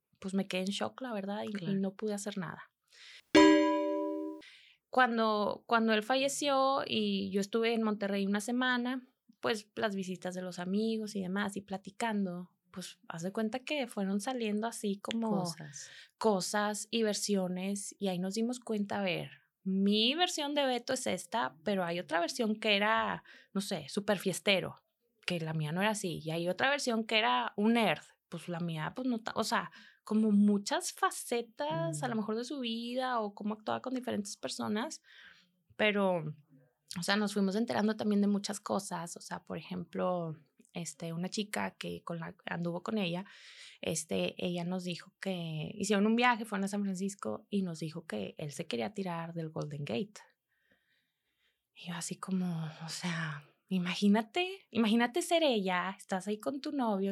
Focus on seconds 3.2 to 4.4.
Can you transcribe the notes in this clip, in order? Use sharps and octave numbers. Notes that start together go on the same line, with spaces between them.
D#4 G4 D5 B5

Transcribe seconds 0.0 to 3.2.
pues me quedé en shock, la verdad, y no pude hacer nada.